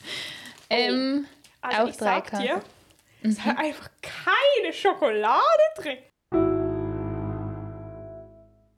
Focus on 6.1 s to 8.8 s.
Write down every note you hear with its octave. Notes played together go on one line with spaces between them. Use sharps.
G#1 E4 F#4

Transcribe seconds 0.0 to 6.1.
ähm, Also auch ich sag 3,5. dir, es Mhm. hat einfach keine Schokolade drin.